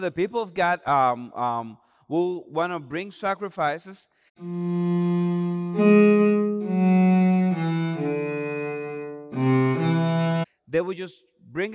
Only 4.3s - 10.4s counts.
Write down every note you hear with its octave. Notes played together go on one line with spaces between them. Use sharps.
F3
G#3
F#3
E3
D3
C3
E3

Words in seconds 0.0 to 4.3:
the people of God um, um, will want to bring sacrifices,